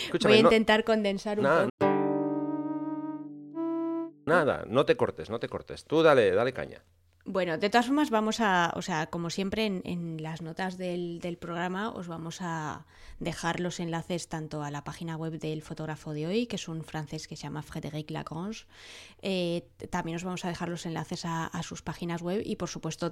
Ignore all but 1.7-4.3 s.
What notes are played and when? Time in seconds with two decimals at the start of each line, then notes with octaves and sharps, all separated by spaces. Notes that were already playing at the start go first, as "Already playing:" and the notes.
1.81 D3 G3 D#4
3.54 E4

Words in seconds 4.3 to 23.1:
Nada, no te cortes, no te cortes. Tú dale, dale caña. Bueno, de todas formas vamos a, o sea, como siempre en, las notas del, del, programa os vamos a dejar los enlaces tanto a la página web del fotógrafo de hoy, que es un francés que se llama Frédéric Lagrange, eh, también os vamos a dejar los enlaces a, sus páginas web y por supuesto